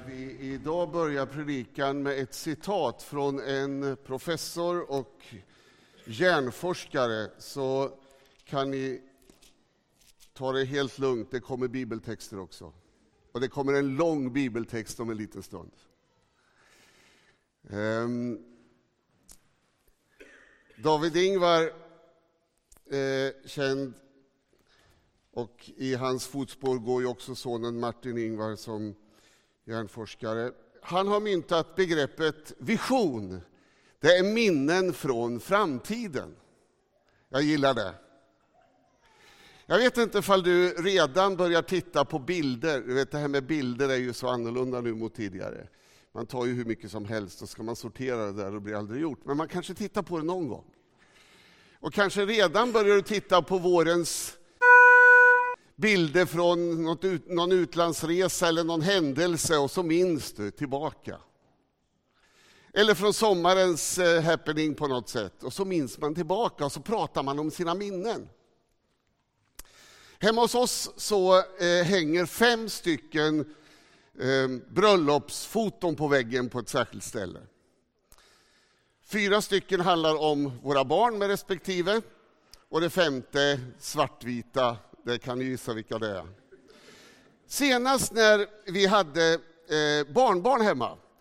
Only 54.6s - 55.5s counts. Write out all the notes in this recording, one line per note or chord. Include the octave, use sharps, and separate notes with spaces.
B4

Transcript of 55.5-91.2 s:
bilder från något ut, någon utlandsresa eller någon händelse och så minns du tillbaka. Eller från sommarens eh, happening på något sätt och så minns man tillbaka och så pratar man om sina minnen. Hemma hos oss så eh, hänger fem stycken eh, bröllopsfoton på väggen på ett särskilt ställe. Fyra stycken handlar om våra barn med respektive och det femte svartvita det kan ni gissa vilka det är. Senast när vi hade eh, barnbarn hemma